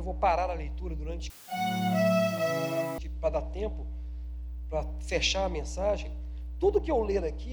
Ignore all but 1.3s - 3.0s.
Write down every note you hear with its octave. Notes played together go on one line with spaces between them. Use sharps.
A2 F#3 F#5
E5
C#3 E3 E5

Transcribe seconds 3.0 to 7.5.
que para dar tempo para fechar a mensagem, tudo que eu ler aqui,